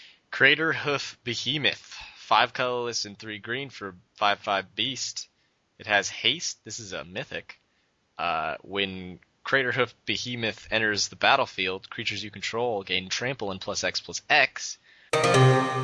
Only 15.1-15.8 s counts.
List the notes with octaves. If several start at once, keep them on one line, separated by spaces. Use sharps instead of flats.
D#3
F3
C3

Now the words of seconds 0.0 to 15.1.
Craterhoof Behemoth. Five colorless and three green for 5-5 beast. It has haste. This is a mythic. Uh, when Craterhoof Behemoth enters the battlefield, creatures you control gain trample and plus X plus X,